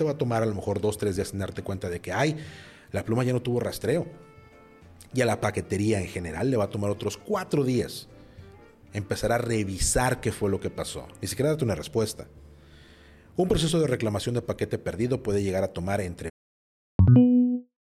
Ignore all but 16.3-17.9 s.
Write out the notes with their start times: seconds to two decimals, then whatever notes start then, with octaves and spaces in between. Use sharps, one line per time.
16.99 F#2
17.08 B2
17.16 B3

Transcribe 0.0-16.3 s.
va a tomar a lo mejor dos, tres días en darte cuenta de que, ay, la pluma ya no tuvo rastreo. Y a la paquetería en general le va a tomar otros cuatro días empezar a revisar qué fue lo que pasó. Ni siquiera darte una respuesta. Un proceso de reclamación de paquete perdido puede llegar a tomar entre